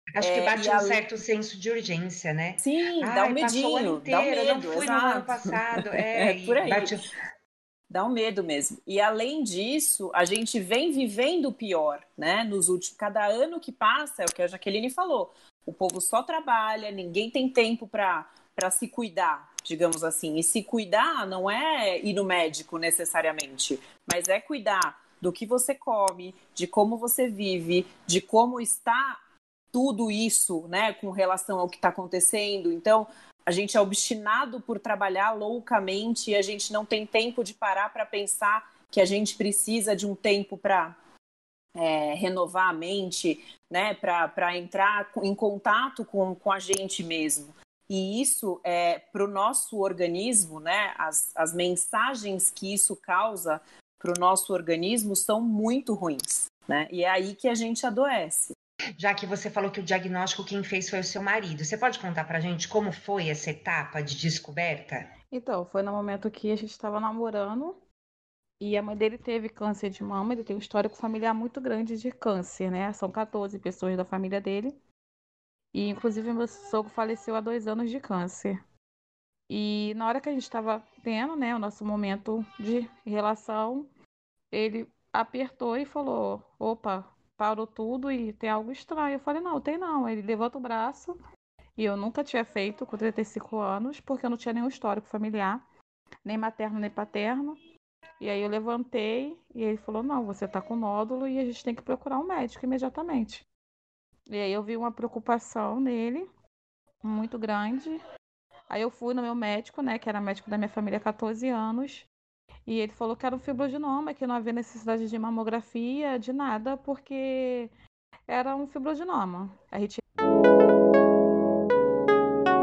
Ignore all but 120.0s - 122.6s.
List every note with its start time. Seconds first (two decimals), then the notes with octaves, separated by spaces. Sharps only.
120.18 F#2 E3 G#3 C#4 E4 A4
120.44 B4
120.60 A4
120.69 B4
120.94 C#5
121.70 D#2 C#3 G#3 C#4 B4
122.08 G#4
122.46 F#4